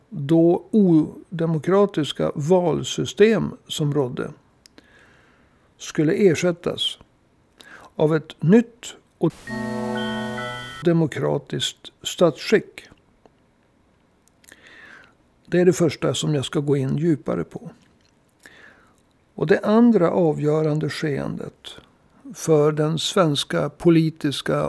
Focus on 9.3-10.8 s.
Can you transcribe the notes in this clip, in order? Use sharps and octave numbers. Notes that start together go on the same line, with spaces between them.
B2 A3 A#6
F#6 G7
E6 F#6 B6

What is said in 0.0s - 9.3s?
då odemokratiska valsystem som rådde skulle ersättas av ett nytt och